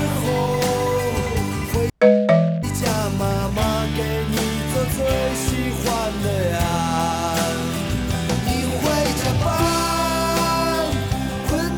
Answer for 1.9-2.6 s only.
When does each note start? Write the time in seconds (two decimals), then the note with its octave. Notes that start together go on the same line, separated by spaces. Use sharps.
2.02 G#3 B4 D#5
2.29 E3 C#5 E5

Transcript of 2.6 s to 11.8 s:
家妈妈给你做最喜欢的呀。